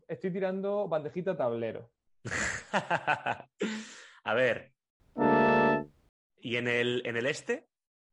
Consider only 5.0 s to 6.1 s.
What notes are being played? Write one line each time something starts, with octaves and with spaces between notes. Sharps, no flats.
D2 G#3 A#3 D4 E5 A5